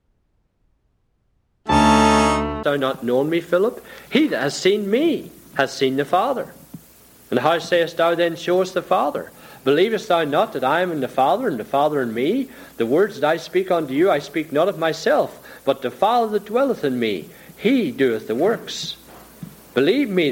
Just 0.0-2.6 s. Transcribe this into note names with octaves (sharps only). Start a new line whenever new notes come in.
D2 A3 C#4 D#4 A5